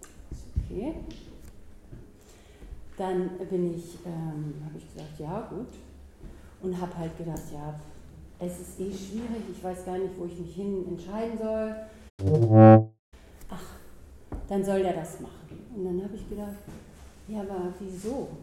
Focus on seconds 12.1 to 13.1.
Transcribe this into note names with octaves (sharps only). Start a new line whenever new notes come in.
G2
D#3
A#2
A2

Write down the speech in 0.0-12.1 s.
Okay. Dann bin ich, ähm, habe ich gesagt, ja, gut und habe halt gedacht, ja, es ist eh schwierig, ich weiß gar nicht, wo ich mich hin entscheiden soll.